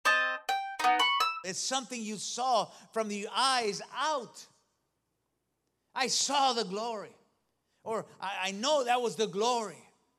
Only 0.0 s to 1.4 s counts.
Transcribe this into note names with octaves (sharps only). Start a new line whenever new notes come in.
C4 D#5 A5
G5
B3 D#4
B5 C#6
E6